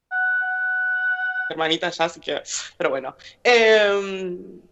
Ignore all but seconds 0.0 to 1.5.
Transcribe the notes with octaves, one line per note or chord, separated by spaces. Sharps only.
F#5
F#5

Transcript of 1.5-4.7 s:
hermanita allá, así que, pero bueno. Eh,